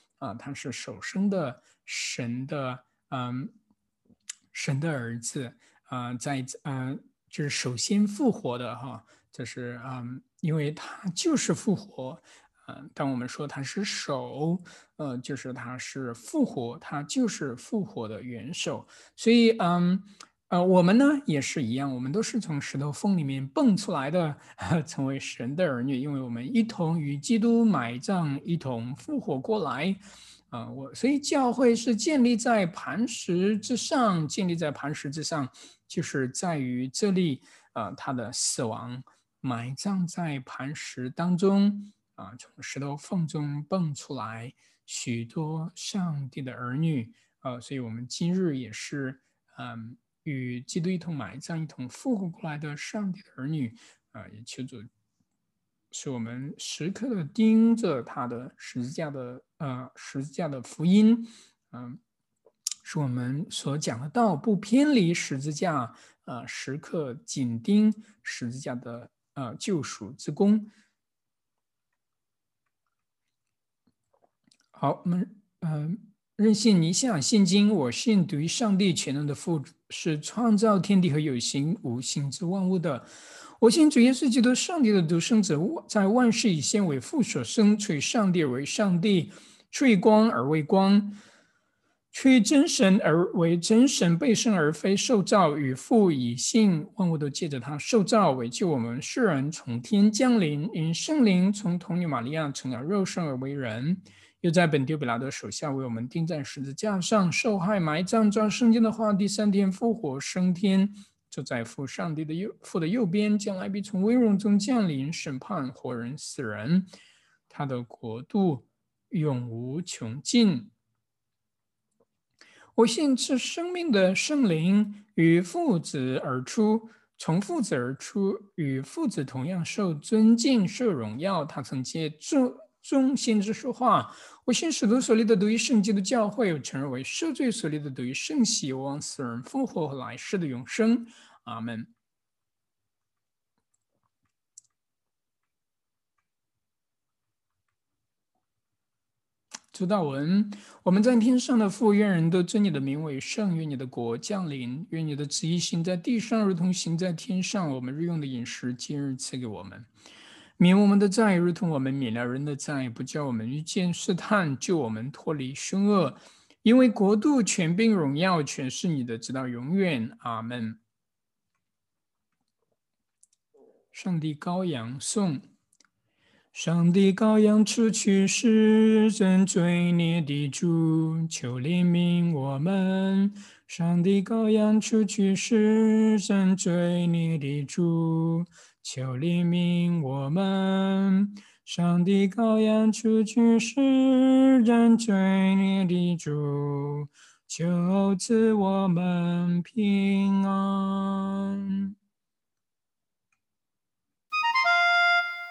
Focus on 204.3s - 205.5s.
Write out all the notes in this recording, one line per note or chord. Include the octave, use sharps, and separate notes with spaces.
D#6
A#5
C6
F5